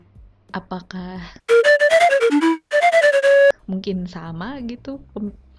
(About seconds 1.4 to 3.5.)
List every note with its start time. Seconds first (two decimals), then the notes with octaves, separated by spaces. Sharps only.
1.49 A#4
1.64 D5
1.80 D5
1.90 E5
2.00 F5
2.10 C#5
2.21 A#4
2.31 D4
2.41 E4
2.72 D5
2.81 F5
2.92 E5
3.02 D5
3.13 C#5
3.23 C#5